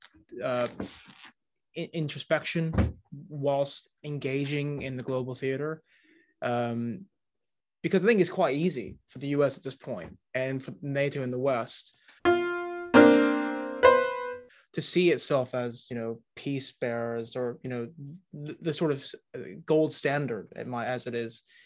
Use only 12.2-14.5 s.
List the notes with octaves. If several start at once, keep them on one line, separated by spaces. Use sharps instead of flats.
F4
A#3 C4 D4 F6
B4 C5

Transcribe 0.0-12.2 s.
uh, introspection whilst engaging in the global theater. Um, because I think it's quite easy for the US at this point and for NATO in the West